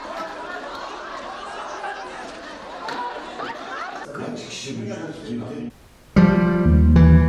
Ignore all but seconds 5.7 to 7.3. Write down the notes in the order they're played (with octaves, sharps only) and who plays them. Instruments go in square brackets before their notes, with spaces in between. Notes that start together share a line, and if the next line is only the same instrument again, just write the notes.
[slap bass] F3 G3
[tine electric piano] D#2
[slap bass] E3